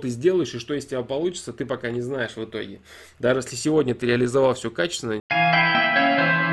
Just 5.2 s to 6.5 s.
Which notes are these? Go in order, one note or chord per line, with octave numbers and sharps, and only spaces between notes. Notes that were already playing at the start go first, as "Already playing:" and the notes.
E3 F5 G#5
E4 E5 G5
A#3 E5 G5
C#4 C#5 F5
E3 C5 E5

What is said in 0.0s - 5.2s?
ты сделаешь и что из тебя получится, ты пока не знаешь в итоге. Даже если сегодня ты реализовал все качественно,